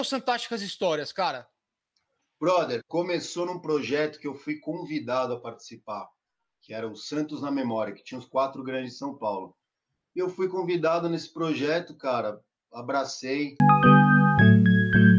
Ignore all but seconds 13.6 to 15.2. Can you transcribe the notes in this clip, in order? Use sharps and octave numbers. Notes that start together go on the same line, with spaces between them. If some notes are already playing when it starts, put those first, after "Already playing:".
Already playing: D3 G3 B3 G#5
D#6
D3 G3 B3 G6
A2 F#3 A3 G#6
G#6
A2 F#3 A3 G6